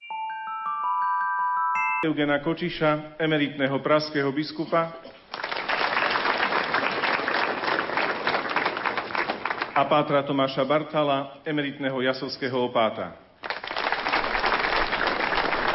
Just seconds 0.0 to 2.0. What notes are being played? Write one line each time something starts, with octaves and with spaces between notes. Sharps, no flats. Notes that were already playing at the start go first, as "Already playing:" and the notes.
Already playing: D7 F7
A5
G6
E6
D6
B5
G6
G6
B5
E6
A5 C7 E7